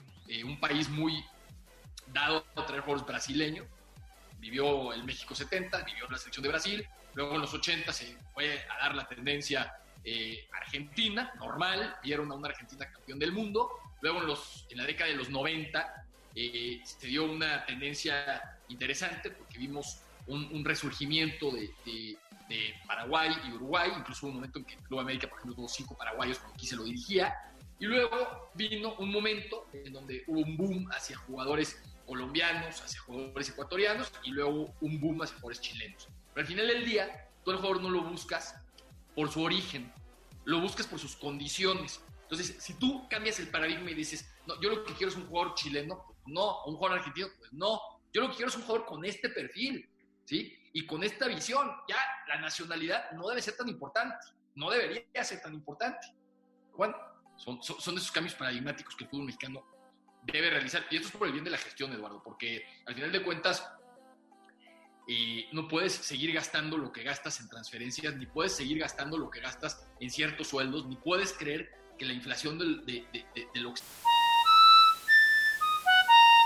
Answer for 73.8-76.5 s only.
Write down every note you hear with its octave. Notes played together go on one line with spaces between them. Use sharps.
A#5
E6
A6
D#6
F#5
A#5